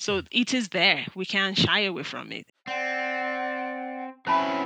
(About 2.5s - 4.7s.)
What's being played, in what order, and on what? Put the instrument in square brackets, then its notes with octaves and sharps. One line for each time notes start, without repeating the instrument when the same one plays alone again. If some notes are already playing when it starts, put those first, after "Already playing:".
[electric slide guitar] C4 [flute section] D5 F#5
[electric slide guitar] F#3 C4 B4 [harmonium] C#4 E4 [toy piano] C5 A5 B5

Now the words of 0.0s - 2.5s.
so it is there. We can't shy away from it.